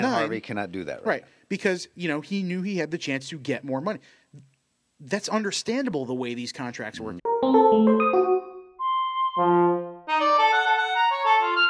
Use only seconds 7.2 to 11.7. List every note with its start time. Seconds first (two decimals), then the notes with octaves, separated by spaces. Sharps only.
7.25 A#4
7.43 C4
7.54 A4
7.72 A3
7.87 C5
8.00 D#6
8.13 F#4
8.79 C6
9.38 F3
10.08 D#4
10.20 D5
10.39 A4
10.53 F#5
10.66 A4
10.78 F#5
10.96 A#5
11.11 C#5
11.25 A4
11.42 F4
11.56 F6